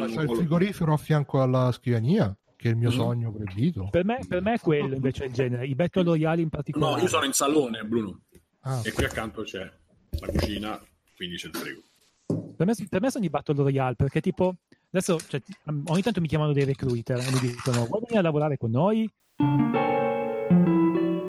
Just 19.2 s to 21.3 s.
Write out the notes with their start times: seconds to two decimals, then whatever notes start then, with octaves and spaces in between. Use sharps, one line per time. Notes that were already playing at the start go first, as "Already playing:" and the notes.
19.40 C#3 D4
19.59 A#3
19.74 A4 A#4 C5 C#5 G5 G#5
20.50 F3
20.67 E4
20.95 F#4 D5